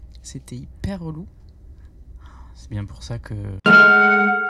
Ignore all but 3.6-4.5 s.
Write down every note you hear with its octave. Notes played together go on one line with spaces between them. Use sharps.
G#3 A3 F#5 F6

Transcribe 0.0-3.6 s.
C'était hyper relou. C'est bien pour ça que